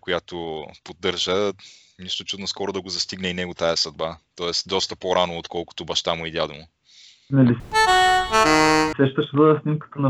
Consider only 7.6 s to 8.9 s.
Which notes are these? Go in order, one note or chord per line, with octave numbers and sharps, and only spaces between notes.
A4
F#4
A3
D#3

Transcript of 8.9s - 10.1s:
сещаш за снимката на